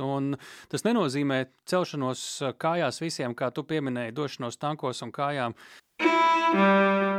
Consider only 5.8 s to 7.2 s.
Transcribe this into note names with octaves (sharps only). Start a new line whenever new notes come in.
E4
G3